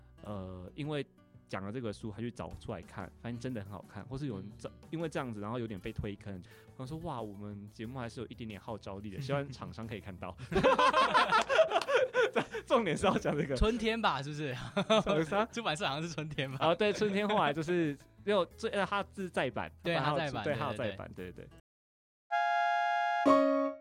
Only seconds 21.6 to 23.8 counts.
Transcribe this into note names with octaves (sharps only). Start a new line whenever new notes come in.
F5 G#5
C#4 D#5 C#6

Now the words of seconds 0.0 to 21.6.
呃，因为。讲了这个书，还去找出来看，发现真的很好看，或是有人这因为这样子，然后有点被推坑。我说哇，我们节目还是有一点点号召力的， 希望厂商可以看到。重点是要讲这个春天吧，是不是？出版社好像是春天吧？啊，对，春天后来就是又最呃，它是再版，对，它再版，对，它有再版，对对对。